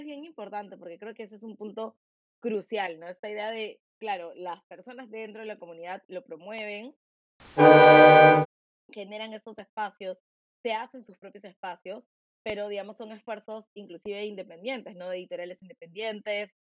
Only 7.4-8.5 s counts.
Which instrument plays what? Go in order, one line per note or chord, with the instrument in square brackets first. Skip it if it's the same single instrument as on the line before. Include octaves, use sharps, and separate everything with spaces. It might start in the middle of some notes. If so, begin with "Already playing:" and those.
[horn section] D3 D#3 B4 [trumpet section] B3 G4 G5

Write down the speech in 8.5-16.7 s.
generan esos espacios, se hacen sus propios espacios, pero digamos son esfuerzos inclusive independientes, ¿no? De editoriales independientes,